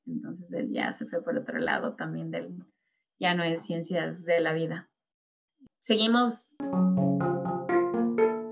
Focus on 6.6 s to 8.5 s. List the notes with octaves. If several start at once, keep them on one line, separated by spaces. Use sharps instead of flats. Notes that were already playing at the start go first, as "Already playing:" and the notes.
Already playing: C#4
F#3
C#3
F3
F3
F4
A#3
A4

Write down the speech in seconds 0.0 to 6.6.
Entonces él ya se fue por otro lado también del, ya no es ciencias de la vida. Seguimos,